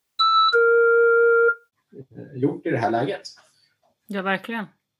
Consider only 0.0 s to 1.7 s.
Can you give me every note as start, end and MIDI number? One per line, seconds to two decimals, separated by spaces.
0.19 0.48 88
0.53 1.48 70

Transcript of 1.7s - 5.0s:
gjort i det här läget. Ja, verkligen.